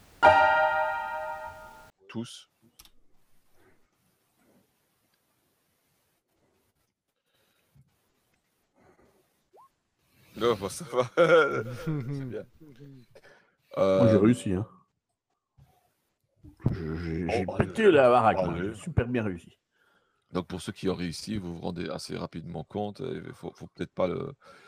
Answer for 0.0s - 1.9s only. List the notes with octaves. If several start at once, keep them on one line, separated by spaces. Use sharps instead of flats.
D#5 G5 A5 A#5 F6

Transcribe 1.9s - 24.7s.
tous. Non, bon, ça va. C'est bien. Moi, j'ai Euh, réussi. Hein. Je- J'ai Oh, pété la baraque. oh, super bien réussi. Donc pour ceux qui ont réussi, vous vous rendez assez rapidement compte. Il faut, faut peut-être pas le,